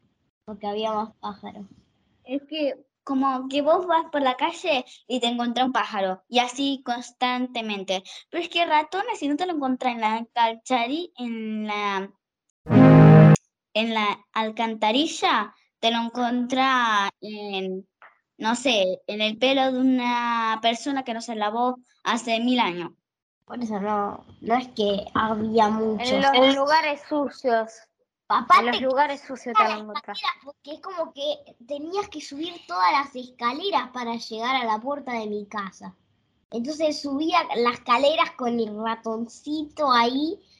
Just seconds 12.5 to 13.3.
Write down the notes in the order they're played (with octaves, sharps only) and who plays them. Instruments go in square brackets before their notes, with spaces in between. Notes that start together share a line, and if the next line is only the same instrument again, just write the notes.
[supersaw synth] A#2 G#3 C4 [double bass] D#3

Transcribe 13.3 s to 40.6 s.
en la alcantarilla, te lo encontrás en, no sé, en el pelo de una persona que no se lavó hace mil años. Por eso no, no es que había muchos. En los lugares sucios. en los lugares sucios te Porque es como que tenías que subir todas las escaleras para llegar a la puerta de mi casa. Entonces subía las escaleras con el ratoncito ahí,